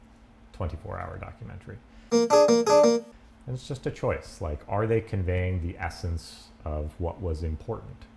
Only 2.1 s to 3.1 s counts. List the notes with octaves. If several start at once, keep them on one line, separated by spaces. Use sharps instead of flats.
A#3
D4 G#4
A#3
D4 G#4
A#3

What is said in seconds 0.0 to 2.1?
24 hour documentary.